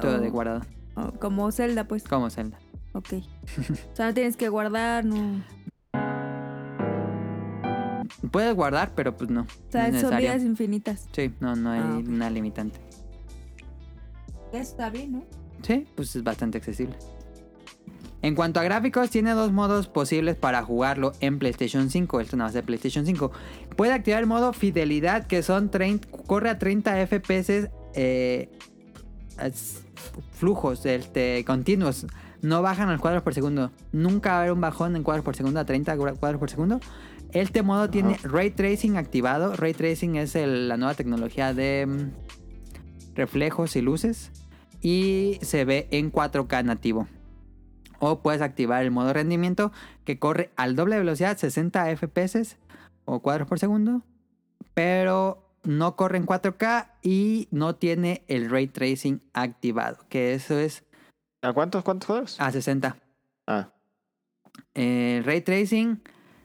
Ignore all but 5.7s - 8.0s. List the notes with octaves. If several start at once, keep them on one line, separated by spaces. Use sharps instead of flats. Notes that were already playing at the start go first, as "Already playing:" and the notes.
C#3 G#3 B3
G#2 E3 G3 A#3
A#2 G3 B3 G5